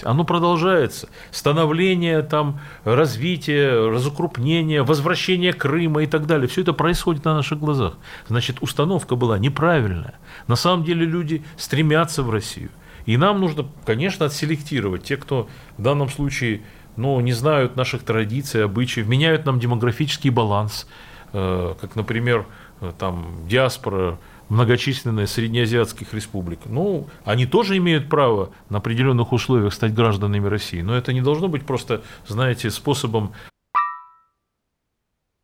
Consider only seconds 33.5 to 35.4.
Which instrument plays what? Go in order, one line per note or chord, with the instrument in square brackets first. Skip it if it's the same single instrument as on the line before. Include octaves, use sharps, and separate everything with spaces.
[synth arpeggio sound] B5 D6 E6 A#6